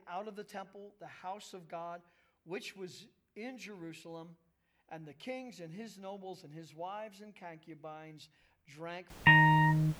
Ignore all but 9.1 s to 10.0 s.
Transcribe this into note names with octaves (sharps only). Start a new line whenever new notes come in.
D#3 A#5